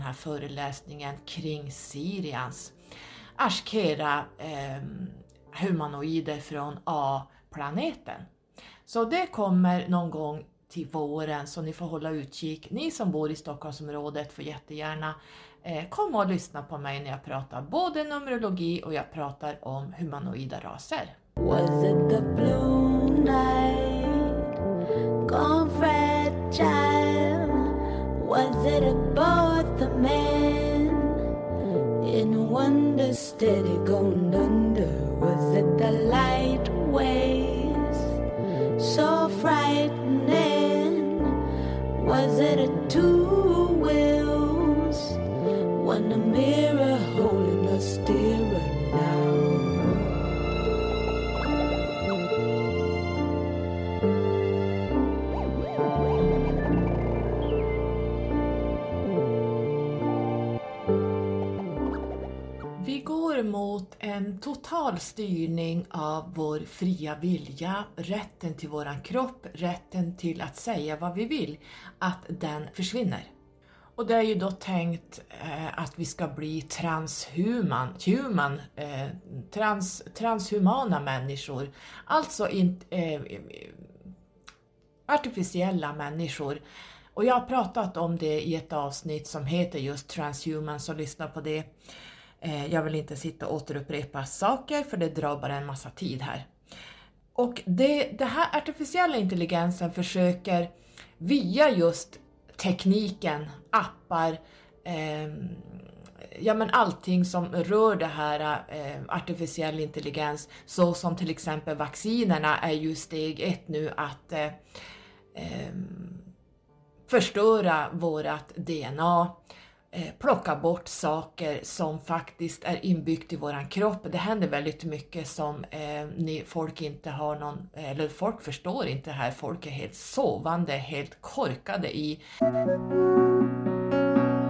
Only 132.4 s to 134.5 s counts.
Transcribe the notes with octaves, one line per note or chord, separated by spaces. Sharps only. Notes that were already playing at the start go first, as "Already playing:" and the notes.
B2 E5
E5
F#3 C#5
C#4 F#4
B2
B2
F#3
C#4
B2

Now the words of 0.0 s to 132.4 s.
här föreläsningen kring Sirians Ashkera eh, humanoider från A-planeten. Så det kommer någon gång till våren så ni får hålla utkik. Ni som bor i Stockholmsområdet får jättegärna eh, komma och lyssna på mig när jag pratar både numerologi och jag pratar om humanoida raser. Was it the blue night gone fragile? Was it about the man in wonder steady going under? Was it the light waves so frightening? Was it en total styrning av vår fria vilja, rätten till våran kropp, rätten till att säga vad vi vill, att den försvinner. Och det är ju då tänkt eh, att vi ska bli transhuman, human, eh, trans, transhumana människor, alltså in, eh, artificiella människor. Och jag har pratat om det i ett avsnitt som heter just transhuman, så lyssna på det. Eh, jag vill inte sitta och återupprepa saker för det drar bara en massa tid här. Och det, det här artificiella intelligensen försöker via just tekniken, appar, eh, ja men allting som rör det här eh, artificiell intelligens, så som till exempel vaccinerna är ju steg ett nu att eh, eh, förstöra vårat DNA, eh, Eh, plocka bort saker som faktiskt är inbyggt i våran kropp. Det händer väldigt mycket som eh, ni, folk inte har någon, eh, eller folk förstår inte här, folk är helt sovande, helt korkade i